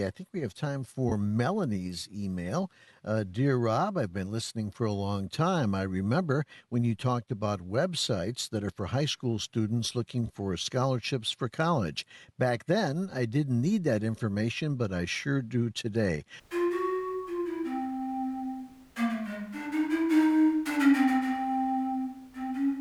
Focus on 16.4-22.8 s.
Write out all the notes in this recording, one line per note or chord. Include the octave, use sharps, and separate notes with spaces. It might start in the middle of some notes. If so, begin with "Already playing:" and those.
F4
F#4
F4
E4
C4
A#3
A3
G#3
D4
D#4
E4
D#4
D4
C#4
C4
C4
C4
C4
C#4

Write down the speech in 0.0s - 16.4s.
I think we have time for Melanie's email. Uh, Dear Rob, I've been listening for a long time. I remember when you talked about websites that are for high school students looking for scholarships for college. Back then, I didn't need that information, but I sure do today.